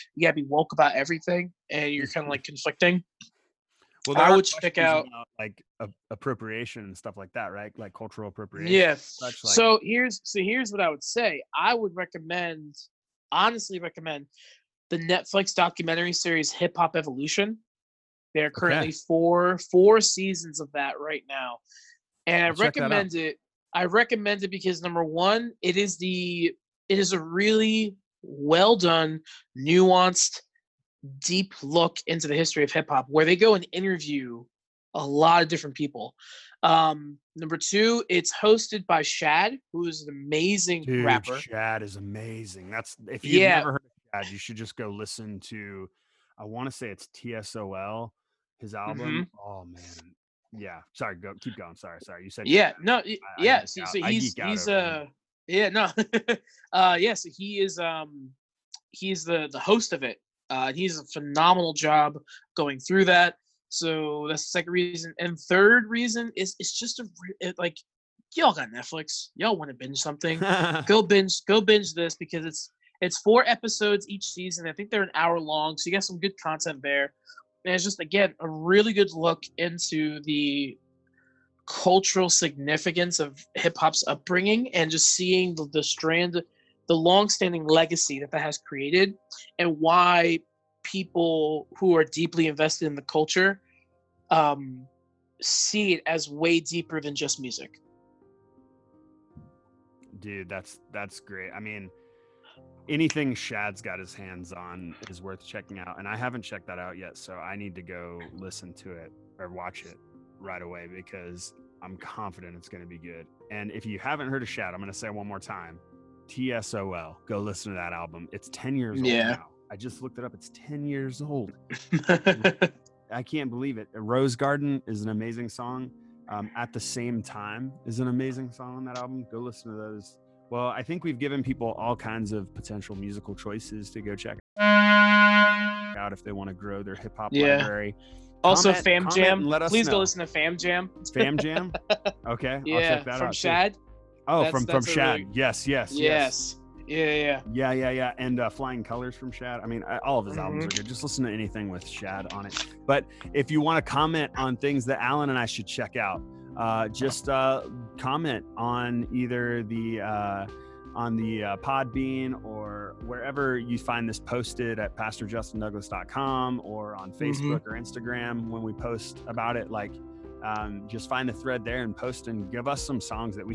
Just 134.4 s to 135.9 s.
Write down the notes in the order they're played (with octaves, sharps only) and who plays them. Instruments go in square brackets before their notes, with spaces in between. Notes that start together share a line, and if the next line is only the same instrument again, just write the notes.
[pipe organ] G#3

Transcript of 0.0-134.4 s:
you gotta be woke about everything and you're kind of like conflicting Well, I would check out- like a- appropriation and stuff like that, right? Like cultural appropriation. Yeah. such, like- so here's so here's what I would say. I would recommend, honestly recommend, the Netflix documentary series Hip Hop Evolution. There are currently four four seasons of that right now, and I I'll out. recommend it. I recommend it because number one, it is the it is a really well done, nuanced, deep look into the history of hip hop, where they go and interview a lot of different people. Um, number two, it's hosted by Shad, who is an amazing Dude, rapper. Shad is amazing. That's if you've Yeah. never heard of Shad, you should just go listen to. I want to say it's TSOL, his album. Oh man, yeah. Sorry, go keep going. Sorry, sorry. You said Yeah, Shad. no, I- I yeah. geek So, so he's he's uh him. Yeah, no. uh yeah, so he is um he's the the host of it. Uh he's a phenomenal job going through that. So that's the second reason. And third reason is it's just a it, like y'all got Netflix. Y'all want to binge something. go binge go binge this because it's it's four episodes each season. I think they're an hour long, so you got some good content there. And it's just again a really good look into the cultural significance of hip hop's upbringing and just seeing the, the strand, the long-standing legacy that that has created, and why people who are deeply invested in the culture um, see it as way deeper than just music. Dude, that's that's great. I mean, anything Shad's got his hands on is worth checking out, and I haven't checked that out yet, so I need to go listen to it or watch it right away because I'm confident it's going to be good. And if you haven't heard of Shad, I'm going to say one more time TSOL. Go listen to that album. It's 10 years old Yeah. now. I just looked it up. It's 10 years old. I can't believe it. Rose Garden is an amazing song. Um, At the same time is an amazing song on that album. Go listen to those. Well, I think we've given people all kinds of potential musical choices to go check